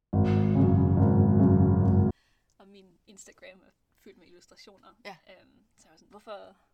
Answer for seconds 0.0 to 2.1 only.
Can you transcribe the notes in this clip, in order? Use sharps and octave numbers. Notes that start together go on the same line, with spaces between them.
G#1
F#2 C#3
G#1
F#2 C#3
G#1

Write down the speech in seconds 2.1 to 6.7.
og min Instagram er fyldt med illustrationer. Ja. Um, så jeg var sådan, hvorfor,